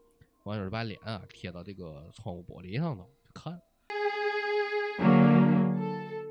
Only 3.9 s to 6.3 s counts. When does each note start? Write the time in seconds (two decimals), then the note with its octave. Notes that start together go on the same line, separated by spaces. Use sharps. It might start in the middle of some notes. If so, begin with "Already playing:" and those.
Already playing: G#4
4.99 D3 F#3 A#3
5.77 A4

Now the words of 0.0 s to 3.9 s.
网友就把脸啊贴到这个窗户玻璃上头，就看